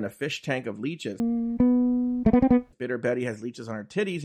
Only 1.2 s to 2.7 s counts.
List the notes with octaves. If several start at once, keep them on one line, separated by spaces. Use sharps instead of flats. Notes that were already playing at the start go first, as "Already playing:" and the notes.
Already playing: A#3
B3
A3
B3
C4
B3